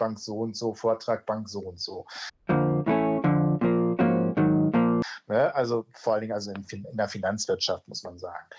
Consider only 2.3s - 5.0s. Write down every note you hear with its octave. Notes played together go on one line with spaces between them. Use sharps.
F2 D3 F3 A#3
A2 E3 A3 C#4
F2 D3 F3
A#2 F3 A#3
G#2 F3 A#3 C#4 F#4
G#2 D#3 F#3
A#2 F3 A#3